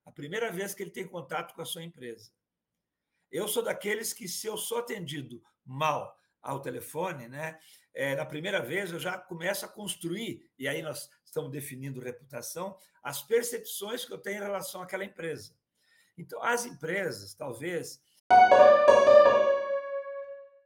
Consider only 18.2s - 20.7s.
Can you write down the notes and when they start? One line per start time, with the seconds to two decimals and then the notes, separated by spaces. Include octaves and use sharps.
18.30 F#5
18.51 C#5
18.59 D5
18.88 C#5
19.07 D5
19.25 C#5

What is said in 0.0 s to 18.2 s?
a primeira vez que ele tem contato com a sua empresa. Eu sou daqueles que, se eu sou atendido mal ao telefone, né, é, na primeira vez eu já começo a construir, e aí nós estamos definindo reputação, as percepções que eu tenho em relação àquela empresa. Então, as empresas, talvez,